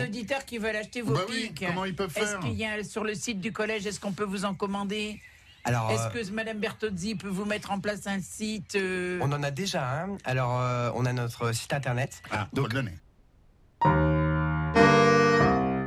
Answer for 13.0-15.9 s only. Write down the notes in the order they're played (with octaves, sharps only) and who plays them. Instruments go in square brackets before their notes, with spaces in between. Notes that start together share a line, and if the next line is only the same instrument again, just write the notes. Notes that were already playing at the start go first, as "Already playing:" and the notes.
[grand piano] D#2 A#5
[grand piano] G2 D3 [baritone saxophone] A#3
[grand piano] C2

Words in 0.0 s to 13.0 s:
auditeurs qui veulent acheter vos Bah oui, pics, comment ils peuvent est-ce faire qu'il y a sur le site du collège, est-ce qu'on peut vous en commander? Alors, Est-ce euh, que Madame Bertozzi peut vous mettre en place un site euh, on en a déjà un. Alors, euh, on a notre site internet. Ah, Donc,